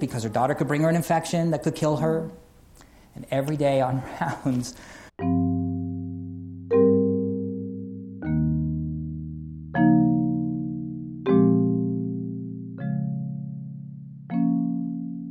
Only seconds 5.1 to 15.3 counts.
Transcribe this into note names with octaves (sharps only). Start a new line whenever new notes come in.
G2 F3 C4
G#2 G3 C4 G4 A#4
D#2 D#3 A#3
C#3 F3 A#3 D#4
A#2 F3 G#3 C4 G4
C#3 F3 G#3
F3 A#3 C#4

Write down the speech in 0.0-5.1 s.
because her daughter could bring her an infection that could kill her. And every day on rounds,